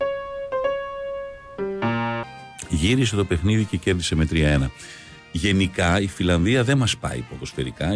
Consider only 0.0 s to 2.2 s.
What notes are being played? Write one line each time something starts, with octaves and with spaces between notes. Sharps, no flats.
C#5
C5
C#5
G3
A#2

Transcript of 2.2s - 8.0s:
Γύρισε το παιχνίδι και κέρδισε με 3-1. Γενικά η Φιλανδία δεν μας πάει ποδοσφαιρικά.